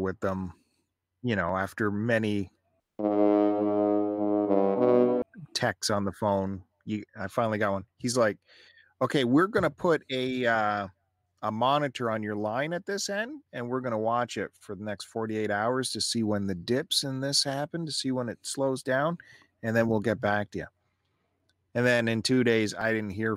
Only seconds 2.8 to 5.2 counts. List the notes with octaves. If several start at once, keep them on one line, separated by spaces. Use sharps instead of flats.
G#2
G#2
G#2
G2
B2